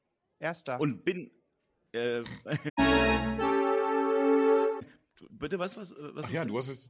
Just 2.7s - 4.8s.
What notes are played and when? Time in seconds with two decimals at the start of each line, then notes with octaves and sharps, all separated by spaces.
2.77 C2 A3 C#4 G#5 A#5 D#7
3.38 C#4 G4 A4